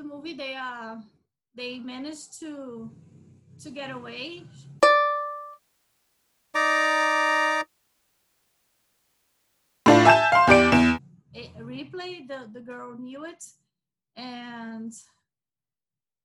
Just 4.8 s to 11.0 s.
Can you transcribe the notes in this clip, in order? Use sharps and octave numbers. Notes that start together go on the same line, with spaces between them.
D5
D#4 D5 A#5 D6
A2 D4 F4
E5 G#5 A5 G6 E7
F5 C6
E2 G4 D5 D7
E2 E7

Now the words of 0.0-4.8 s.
movie, they uh, they managed to to get away.